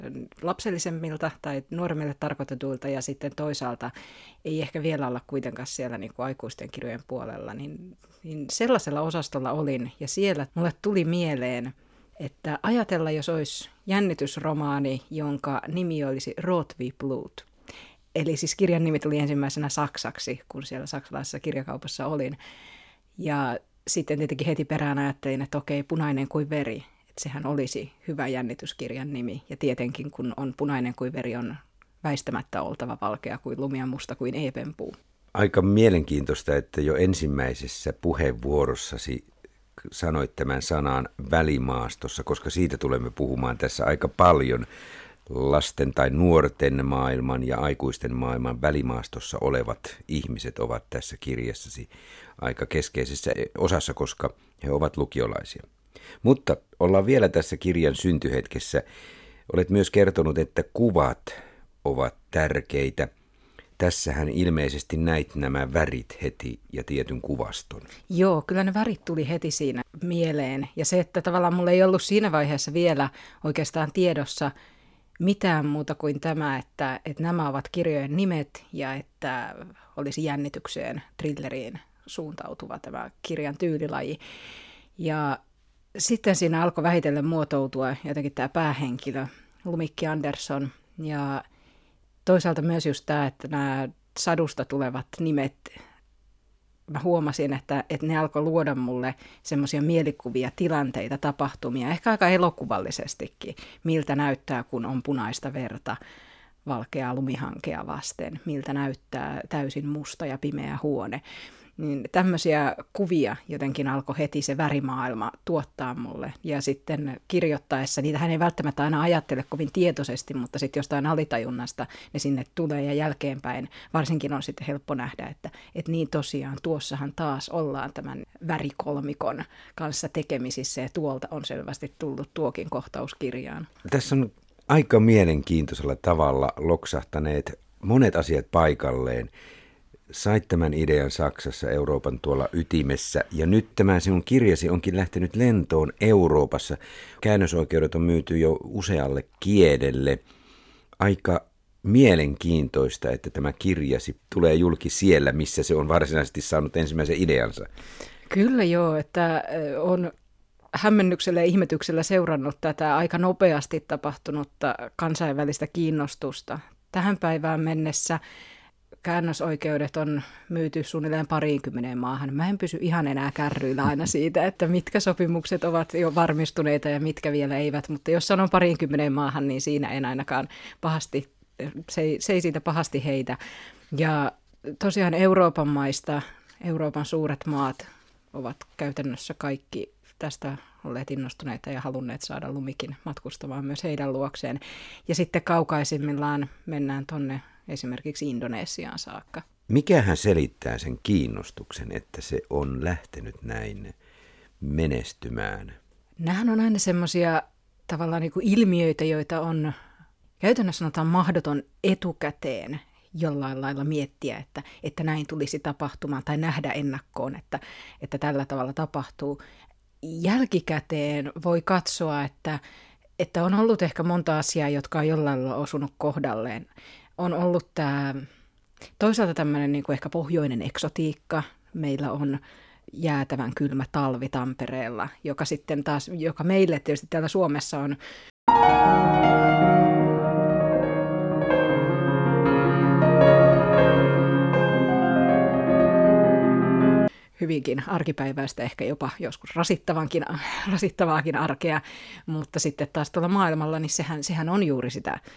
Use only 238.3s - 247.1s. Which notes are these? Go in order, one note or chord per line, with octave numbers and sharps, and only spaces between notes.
A#3 A#5
G#5
F#5
D#3 G#5
F#3
D#3
F#5
A#3 F5
D#3
F5
F#3
D#3
A#3
D#3
D#5
F#3
D#5
D#3 C#5
A#3 C5
C#5
D#3
F#3
D#3
C#5
A#3 C5
C#3
F3
C#3
A#3
C#3
F3
C#3
A#3 D#5
C#3 C#5
D#5
F3
D#5
C#3
C#5
A#3 C5
C#3
F3
C#3
G#3 C5
C3
F3 F#5
F5
C3
D#5
G#3 C#5
C3
D#5
F3 C#5
D#5
C3
G#3
C3
F3
C3
G#3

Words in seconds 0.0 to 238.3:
lapsellisemmilta tai nuoremmille tarkoitetuilta ja sitten toisaalta ei ehkä vielä olla kuitenkaan siellä niin kuin aikuisten kirjojen puolella, niin, niin sellaisella osastolla olin ja siellä mulle tuli mieleen, että ajatella, jos olisi jännitysromaani, jonka nimi olisi Rotvi Blut. Eli siis kirjan nimi tuli ensimmäisenä saksaksi, kun siellä saksalaisessa kirjakaupassa olin. Ja sitten tietenkin heti perään ajattelin, että okei, punainen kuin veri että sehän olisi hyvä jännityskirjan nimi. Ja tietenkin kun on punainen kuin veri, on väistämättä oltava valkea kuin lumi ja musta kuin eepenpuu. Aika mielenkiintoista, että jo ensimmäisessä puheenvuorossasi sanoit tämän sanan välimaastossa, koska siitä tulemme puhumaan tässä aika paljon. Lasten tai nuorten maailman ja aikuisten maailman välimaastossa olevat ihmiset ovat tässä kirjassasi aika keskeisessä osassa, koska he ovat lukiolaisia. Mutta ollaan vielä tässä kirjan syntyhetkessä. Olet myös kertonut, että kuvat ovat tärkeitä. Tässähän ilmeisesti näit nämä värit heti ja tietyn kuvaston. Joo, kyllä ne värit tuli heti siinä mieleen. Ja se, että tavallaan mulla ei ollut siinä vaiheessa vielä oikeastaan tiedossa mitään muuta kuin tämä, että, että nämä ovat kirjojen nimet ja että olisi jännitykseen, thrilleriin suuntautuva tämä kirjan tyylilaji. Ja sitten siinä alkoi vähitellen muotoutua jotenkin tämä päähenkilö, Lumikki Andersson. Ja toisaalta myös just tämä, että nämä sadusta tulevat nimet, mä huomasin, että, että ne alkoi luoda mulle semmoisia mielikuvia, tilanteita, tapahtumia, ehkä aika elokuvallisestikin, miltä näyttää, kun on punaista verta valkeaa lumihankea vasten, miltä näyttää täysin musta ja pimeä huone niin tämmöisiä kuvia jotenkin alkoi heti se värimaailma tuottaa mulle. Ja sitten kirjoittaessa, niitä hän ei välttämättä aina ajattele kovin tietoisesti, mutta sitten jostain alitajunnasta ne sinne tulee ja jälkeenpäin varsinkin on sitten helppo nähdä, että, että niin tosiaan tuossahan taas ollaan tämän värikolmikon kanssa tekemisissä ja tuolta on selvästi tullut tuokin kohtaus kirjaan. Tässä on aika mielenkiintoisella tavalla loksahtaneet monet asiat paikalleen sait tämän idean Saksassa, Euroopan tuolla ytimessä, ja nyt tämä sinun kirjasi onkin lähtenyt lentoon Euroopassa. Käännösoikeudet on myyty jo usealle kielelle. Aika mielenkiintoista, että tämä kirjasi tulee julki siellä, missä se on varsinaisesti saanut ensimmäisen ideansa. Kyllä joo, että on hämmennyksellä ja ihmetyksellä seurannut tätä aika nopeasti tapahtunutta kansainvälistä kiinnostusta. Tähän päivään mennessä käännösoikeudet on myyty suunnilleen pariinkymmeneen maahan. Mä en pysy ihan enää kärryillä aina siitä, että mitkä sopimukset ovat jo varmistuneita ja mitkä vielä eivät, mutta jos sanon pariinkymmeneen maahan, niin siinä en ainakaan pahasti, se ei, se ei siitä pahasti heitä. Ja tosiaan Euroopan maista, Euroopan suuret maat ovat käytännössä kaikki tästä olleet innostuneita ja halunneet saada lumikin matkustamaan myös heidän luokseen. Ja sitten kaukaisimmillaan mennään tonne esimerkiksi Indonesiaan saakka. Mikähän selittää sen kiinnostuksen, että se on lähtenyt näin menestymään? Nämähän on aina semmoisia tavallaan niin kuin ilmiöitä, joita on käytännössä sanotaan mahdoton etukäteen jollain lailla miettiä, että, että näin tulisi tapahtumaan tai nähdä ennakkoon, että, että tällä tavalla tapahtuu. jälkikäteen voi katsoa, että, että on ollut ehkä monta asiaa, jotka on jollain lailla osunut kohdalleen. On ollut tämä toisaalta tämmöinen niin ehkä pohjoinen eksotiikka. Meillä on jäätävän kylmä talvi Tampereella, joka sitten taas, joka meille tietysti täällä Suomessa on